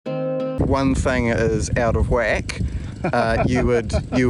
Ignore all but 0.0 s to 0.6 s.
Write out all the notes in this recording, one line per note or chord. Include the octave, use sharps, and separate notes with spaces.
D#3 C4
C4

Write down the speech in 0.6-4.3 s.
one thing is out of whack, uh, you would you